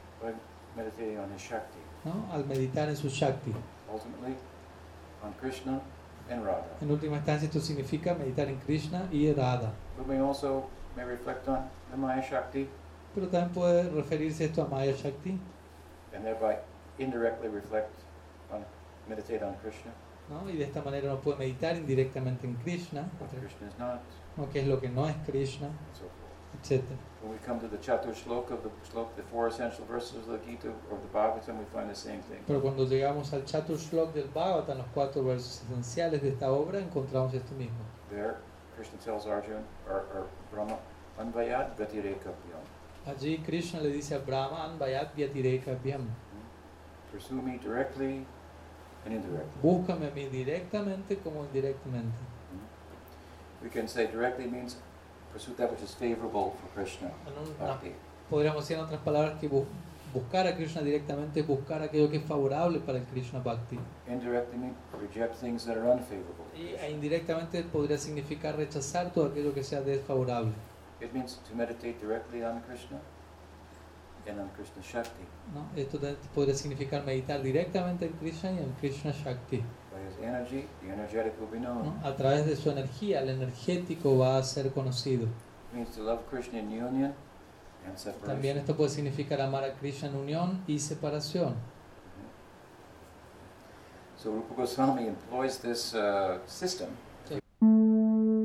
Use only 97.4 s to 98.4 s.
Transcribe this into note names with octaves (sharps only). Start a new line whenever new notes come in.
A3